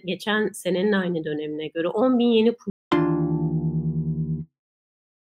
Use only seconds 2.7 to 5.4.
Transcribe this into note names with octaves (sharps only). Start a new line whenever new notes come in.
D#2 E3 D4 F4 A5 C6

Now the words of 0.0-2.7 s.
geçen senenin aynı dönemine göre. 10 bin yeni